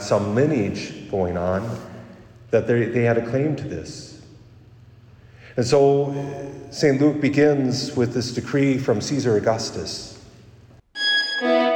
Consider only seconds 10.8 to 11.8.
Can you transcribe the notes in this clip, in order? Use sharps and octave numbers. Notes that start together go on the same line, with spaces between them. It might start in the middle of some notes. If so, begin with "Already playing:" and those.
G#6
B3 E4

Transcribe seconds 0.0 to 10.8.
some lineage going on that they, they had a claim to this. And so St. Luke begins with this decree from Caesar Augustus